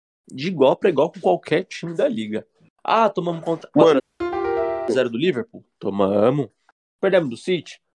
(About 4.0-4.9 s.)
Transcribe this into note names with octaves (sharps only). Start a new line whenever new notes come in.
F4
G4
A#4
E5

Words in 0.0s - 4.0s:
de igual pra igual com qualquer time da liga. Ah, tomamos contra Mano.